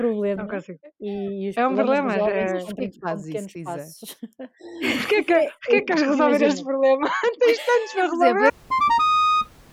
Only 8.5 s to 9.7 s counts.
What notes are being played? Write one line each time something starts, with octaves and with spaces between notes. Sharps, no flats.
C6
D6
A#5
D#6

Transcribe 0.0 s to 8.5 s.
problema Não consigo. e, e os É um problema, é- Porquê que pequenos isso, Isa? Porquê que, porquê que queres resolver este problema? Tens tantos para Por exemplo, eu resolver.